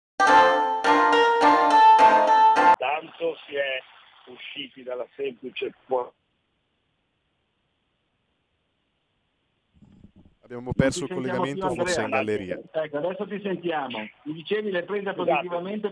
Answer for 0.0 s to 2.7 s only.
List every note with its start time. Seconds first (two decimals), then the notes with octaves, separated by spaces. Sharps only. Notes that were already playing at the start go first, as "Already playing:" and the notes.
0.20 G4
0.27 D3 F3 C4 A4
0.84 G3 D4 F4 A#4
1.12 A#4
1.41 D#3 G3 D4 F4
1.70 A4
1.99 C3 F3 A3 D#4
2.27 A4
2.56 D3 F3 A3 C4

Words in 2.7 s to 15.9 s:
tanto si è usciti dalla semplice Abbiamo perso il collegamento forse in galleria. Ecco, adesso ti sentiamo. Mi dicevi l'hai presa esatto. positivamente